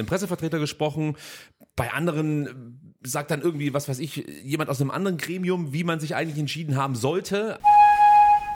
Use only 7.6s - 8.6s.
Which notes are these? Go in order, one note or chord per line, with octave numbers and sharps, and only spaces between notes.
G#5